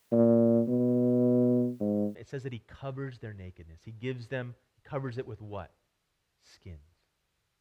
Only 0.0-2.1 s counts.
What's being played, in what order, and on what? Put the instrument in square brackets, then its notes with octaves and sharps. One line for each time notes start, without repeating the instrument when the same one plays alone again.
[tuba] A#2
B2
G#2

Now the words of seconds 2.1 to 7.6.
it says that He covers their nakedness. He gives them, covers it with what? Skins.